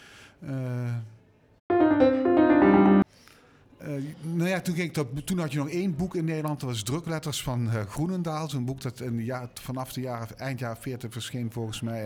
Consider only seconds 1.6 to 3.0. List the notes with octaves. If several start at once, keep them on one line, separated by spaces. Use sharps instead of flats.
F4
D#4
D4
C4
F4
D#4
D4
G3
G3
G3